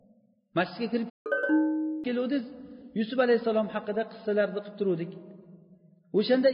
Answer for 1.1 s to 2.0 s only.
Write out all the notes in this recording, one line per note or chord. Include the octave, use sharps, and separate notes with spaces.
A4
C#5
B4
C#5
D#4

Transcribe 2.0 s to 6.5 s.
keluvdiz yusuf alayhissalom haqida qissalarni qilib turuvdik. O'shanda